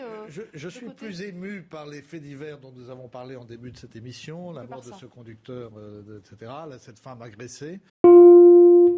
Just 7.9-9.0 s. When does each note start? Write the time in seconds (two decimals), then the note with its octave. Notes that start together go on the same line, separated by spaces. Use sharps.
8.04 F4